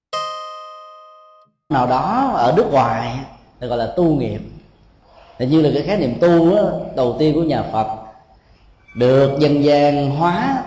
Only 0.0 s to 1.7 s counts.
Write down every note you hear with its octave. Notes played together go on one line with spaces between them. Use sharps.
C5 D#5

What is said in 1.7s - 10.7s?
nào đó ở nước ngoài thì gọi là tu nghiệp. Thì như là cái khái niệm tu đó, đầu tiên của nhà phật được dân gian hóa